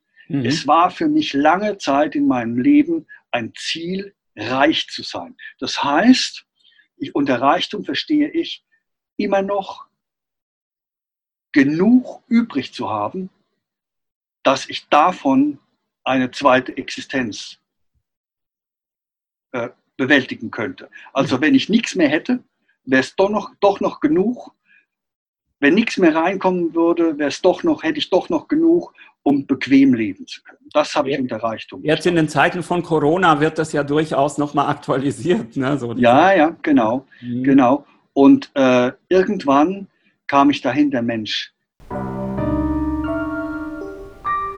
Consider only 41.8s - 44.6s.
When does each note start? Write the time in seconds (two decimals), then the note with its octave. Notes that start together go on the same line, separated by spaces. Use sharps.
41.90 C2 D5 F#5 B5
42.37 C#2 A#2 D4 D#4 D5
43.04 E5 C#6 F6
43.81 G4
44.25 D6 A#6